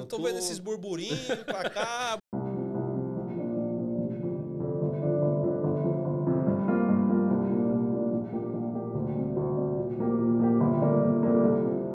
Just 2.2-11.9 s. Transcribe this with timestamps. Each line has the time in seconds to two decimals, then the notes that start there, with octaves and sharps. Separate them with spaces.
2.33 C2
2.54 C3 F3
2.74 C2
2.95 C3 F3
3.16 A#1
3.36 A#2 F3 D4
3.57 A#1
3.78 A#2 F3 D4
3.98 F1
4.20 F2 D3
4.39 F1
4.60 F2 D3
4.82 G1
5.02 F2 D3 F3 D4
5.22 G1
5.43 F2 D3 F3 D4
5.64 G1
5.84 F2 C3 F3
6.05 G1
6.26 F2 C3 F3
6.47 G2
6.68 F3 A#3 F4
6.89 G2
7.09 F3 A#3 F4
7.29 C2
7.49 A#2 A#3 D4
7.70 C2
7.92 A#2 A#3 D4
8.12 A#1
8.33 A#2 A#3 G4
8.54 A#1
8.74 A#2 A#3 G4
8.95 D2
9.15 C3 G3
9.36 D2
9.57 C3 G3
9.78 A#2
9.99 F3 A#3 G4
10.19 A#2
10.39 F3 A#3 G4
10.61 G1
10.81 F2 D3 G3 A#3
11.02 G1
11.23 F2 D3 G3 A#3
11.43 C2
11.64 C3 F3